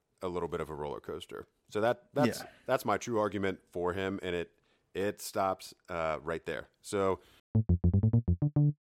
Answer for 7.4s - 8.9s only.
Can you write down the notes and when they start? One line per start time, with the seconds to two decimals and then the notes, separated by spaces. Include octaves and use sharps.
7.55 A2
7.69 F2
7.84 F2
7.94 G2
8.03 A2
8.13 A#2
8.28 F2
8.42 D3
8.56 D3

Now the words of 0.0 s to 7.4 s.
a little bit of a roller coaster. So that that's Yeah. that's my true argument for him, and it it stops uh, right there. So.